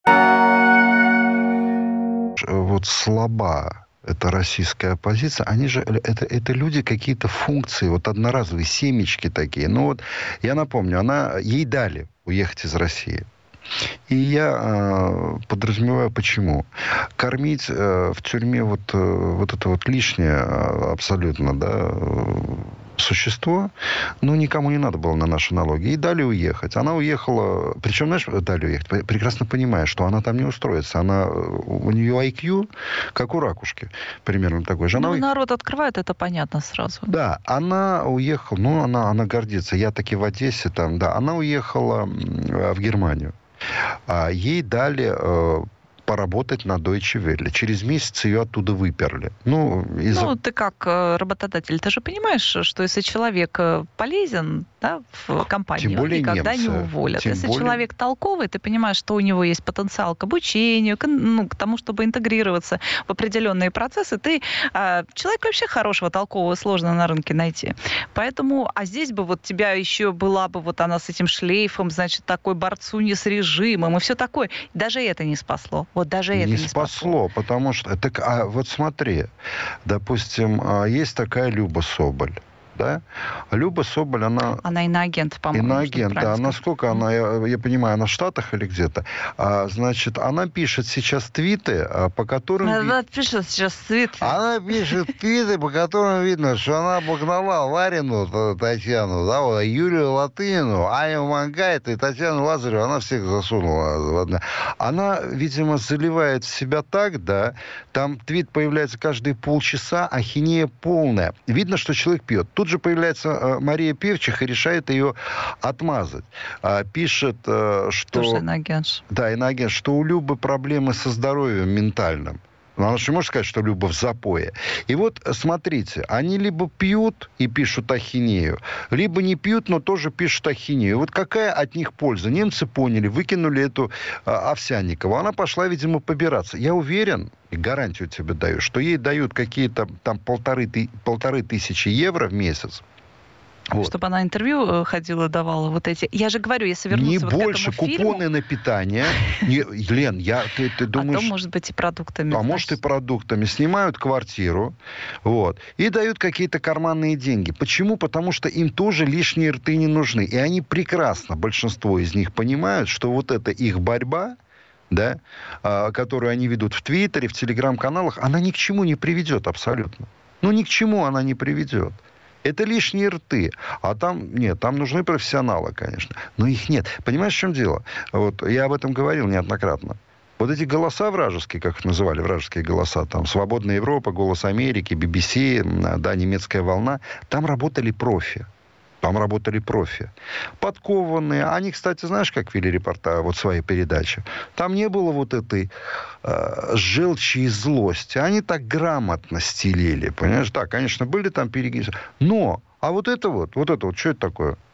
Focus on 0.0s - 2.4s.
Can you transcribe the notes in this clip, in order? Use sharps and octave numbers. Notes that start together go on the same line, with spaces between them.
F#2 A#3 F#5 A#5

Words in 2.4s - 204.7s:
вот слаба это российская оппозиция, они же, это, это люди какие-то функции, вот одноразовые семечки такие. Ну вот, я напомню, она, ей дали уехать из России. И я э, подразумеваю, почему. Кормить э, в тюрьме вот, э, вот это вот лишнее абсолютно, да, существо, ну, никому не надо было на наши налоги. И дали уехать. Она уехала, причем, знаешь, дали уехать, прекрасно понимая, что она там не устроится. Она, у нее IQ, как у ракушки, примерно такой же. Она ну, народ открывает, это понятно сразу. Да, она уехала, ну, она, она гордится. Я таки в Одессе там, да. Она уехала в Германию. А ей дали э, поработать на Deutsche Welle. Через месяц ее оттуда выперли. Ну, из-за... ну ты как э, работодатель, ты же понимаешь, что если человек э, полезен да, в компании, Тем более никогда немцы. не уволят. Тем если более... человек толковый, ты понимаешь, что у него есть потенциал к обучению, к, ну, к тому, чтобы интегрироваться в определенные процессы, ты э, человек вообще хорошего, толкового сложно на рынке найти. Поэтому, а здесь бы вот тебя еще была бы вот она с этим шлейфом, значит, такой борцунья с режимом и все такое. Даже это не спасло. Вот даже это не, не спасло. спасло. потому что... Так, а вот смотри, допустим, а, есть такая Люба Соболь да. Люба Соболь, она... Она иноагент, по-моему. Иноагент, да. Насколько она, я, я понимаю, она в Штатах или где-то. А, значит, она пишет сейчас твиты, а, по которым... Она пишет сейчас твиты. Она пишет твиты, по которым видно, что она обогнала Ларину, Татьяну, да, вот, Юлию Латынину, Аню Мангайт и Татьяну Лазареву. Она всех засунула. Она, видимо, заливает себя так, да, там твит появляется каждые полчаса, ахинея полная. Видно, что человек пьет. Тут же появляется э, Мария Певчих и решает ее отмазать. А, пишет, э, что... Тоже иноагент. Да, иноагент, что у Любы проблемы со здоровьем ментальным. Но она же может сказать, что Люба в запое. И вот, смотрите, они либо пьют и пишут ахинею, либо не пьют, но тоже пишут ахинею. Вот какая от них польза? Немцы поняли, выкинули эту а, Овсянникову. Она пошла, видимо, побираться. Я уверен, и гарантию тебе даю, что ей дают какие-то там полторы, полторы тысячи евро в месяц вот. Чтобы она интервью э, ходила, давала вот эти. Я же говорю, если вернуться Не вот больше к этому купоны фильму... на питание. Не, Лен, я, ты, ты думаешь... А то, может быть, и продуктами. А значит. может, и продуктами. Снимают квартиру, вот, и дают какие-то карманные деньги. Почему? Потому что им тоже лишние рты не нужны. И они прекрасно, большинство из них понимают, что вот это их борьба, да, а, которую они ведут в Твиттере, в Телеграм-каналах, она ни к чему не приведет абсолютно. Ну, ни к чему она не приведет. Это лишние рты. А там, нет, там нужны профессионалы, конечно. Но их нет. Понимаешь, в чем дело? Вот я об этом говорил неоднократно. Вот эти голоса вражеские, как их называли, вражеские голоса, там, «Свободная Европа», «Голос Америки», BBC, да, «Немецкая волна», там работали профи. Там работали профи. Подкованные. Они, кстати, знаешь, как вели репортаж, вот свои передачи? Там не было вот этой э, желчи и злости. Они так грамотно стелили. Понимаешь? Да, конечно, были там перегибы. Но, а вот это вот, вот это вот, что это такое?